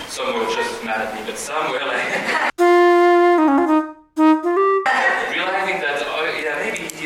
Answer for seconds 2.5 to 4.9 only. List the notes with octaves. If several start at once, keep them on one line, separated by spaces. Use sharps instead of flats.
F4
D#4
C#4
F4
D#4
D#4
F4
G4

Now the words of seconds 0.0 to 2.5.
some were just mad at me, but some were like